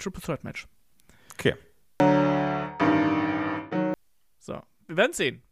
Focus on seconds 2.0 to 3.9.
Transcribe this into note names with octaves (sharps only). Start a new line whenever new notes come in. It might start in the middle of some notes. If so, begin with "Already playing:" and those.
Already playing: D2 D3 F#3 A#5
A1 G2 D#3
D#3 F#3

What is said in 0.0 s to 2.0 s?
Triple Threat Match. Okay.